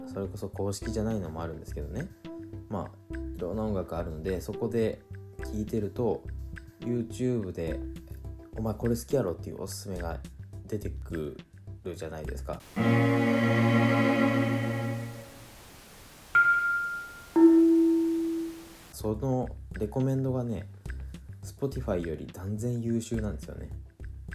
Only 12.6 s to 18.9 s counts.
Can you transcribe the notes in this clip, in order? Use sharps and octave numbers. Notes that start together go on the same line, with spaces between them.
A#2 C#4
F6
E4